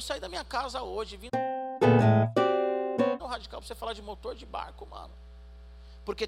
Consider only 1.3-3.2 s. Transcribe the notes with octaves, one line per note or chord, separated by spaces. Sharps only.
C4
D2 A#2 B3 G#4 A4
E2 A2 G#3 A3
C4 F#4 G4 D5
B3 C4 C#5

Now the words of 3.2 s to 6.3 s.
no radical para você falar de motor de barco, mano. Porque